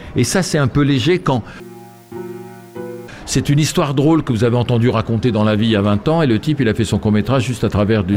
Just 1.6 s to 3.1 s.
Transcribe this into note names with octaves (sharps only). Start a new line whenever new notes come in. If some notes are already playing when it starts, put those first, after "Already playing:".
Already playing: A#2 F#3
A#2 F#3
A#2 F#3 B4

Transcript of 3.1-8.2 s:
c'est une histoire drôle que vous avez entendu raconter dans la vie il y a 20 ans et le type il a fait son court métrage juste à travers d'une